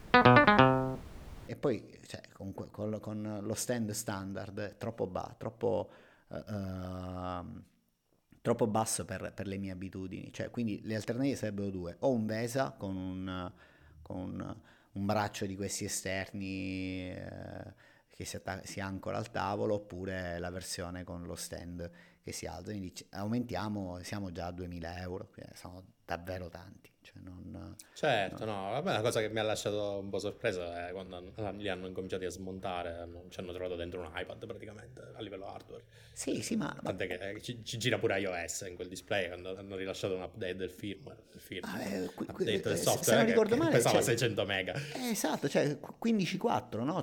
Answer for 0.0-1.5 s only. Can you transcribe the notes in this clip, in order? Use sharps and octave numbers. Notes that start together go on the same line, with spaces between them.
B3
B2
D4
G#3
C3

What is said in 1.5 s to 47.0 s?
e poi cioè, con, con, con, lo stand standard troppo basso, troppo uh, troppo basso per, per, le mie abitudini. Cioè, quindi le alternative sarebbero due, o un Vesa con un, con un braccio di questi esterni eh, che si, attac- si, ancora al tavolo, oppure la versione con lo stand che si alza. Quindi aumentiamo, siamo già a 2000 euro, sono davvero tanti. Cioè non, certo, no. no, vabbè, una cosa che mi ha lasciato un po' sorpreso è quando li hanno incominciati a smontare, hanno, ci hanno trovato dentro un iPad praticamente a livello hardware. Sì, sì, ma... Tant'è che ci, ci gira pure iOS in quel display quando hanno rilasciato un update del firmware, del, firmware, ah, eh, qui, del software se non ricordo che, male, che pesava cioè, 600 mega. Eh, esatto, cioè 15.4, no?